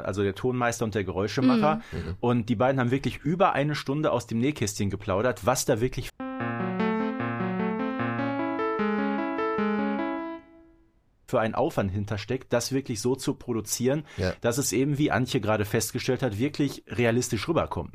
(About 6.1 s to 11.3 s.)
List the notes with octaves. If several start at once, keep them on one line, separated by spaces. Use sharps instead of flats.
C4
A#2
F#3
A3
C4
A#2
F#3
A3
C4
A#2
C#4
E4
A4
G#3
C#4
E4
A4
G#3
C#4
E4